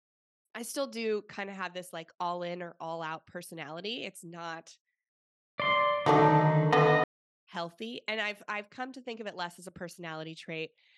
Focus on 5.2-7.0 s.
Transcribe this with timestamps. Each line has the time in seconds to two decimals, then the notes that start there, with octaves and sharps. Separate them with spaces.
5.60 D5 C6
6.06 D3 D#3 F#3 A3 D4 D#4
6.73 D3 B3 D#5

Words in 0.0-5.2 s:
i still do kind of have this like all in or all out personality it's not